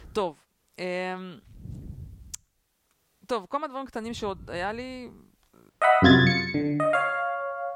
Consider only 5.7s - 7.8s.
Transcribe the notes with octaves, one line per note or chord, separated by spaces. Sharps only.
D#5 E5 F#5 B5
F#2 C3 F4 G#6 A6
C#7
D3
D#5
C#5 F5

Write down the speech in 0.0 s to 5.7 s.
טוב, אמ, טוב, מיני דברים קטנים שעוד היה לי,